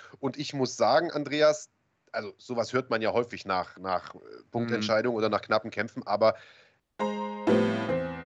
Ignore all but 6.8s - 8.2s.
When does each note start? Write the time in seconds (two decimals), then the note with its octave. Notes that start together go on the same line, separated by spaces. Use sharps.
6.99 G#3 C5 A#5
7.47 A2 F3 G3 B3 C4
7.88 E2 C4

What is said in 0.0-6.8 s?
Und ich muss sagen, Andreas, also sowas hört man ja häufig nach, nach äh, Punktentscheidungen mhm. oder nach knappen Kämpfen, aber